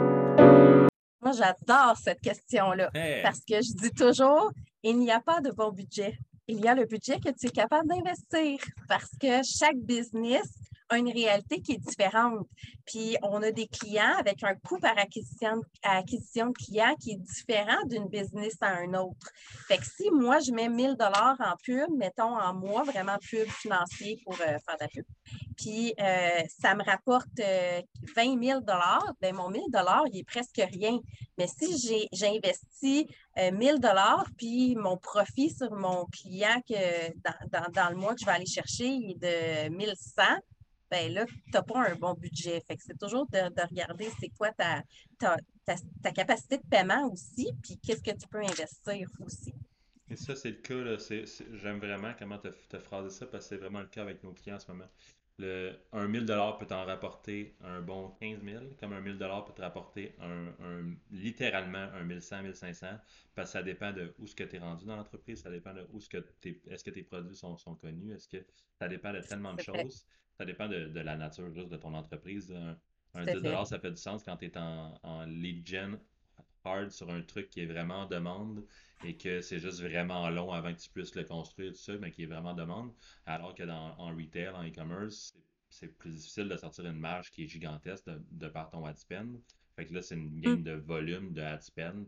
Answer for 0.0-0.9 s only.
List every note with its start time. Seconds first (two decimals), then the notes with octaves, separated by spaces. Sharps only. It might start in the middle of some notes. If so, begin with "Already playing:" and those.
Already playing: C#3 F#3 B3 D4
0.38 C#3 F#3 B3 D4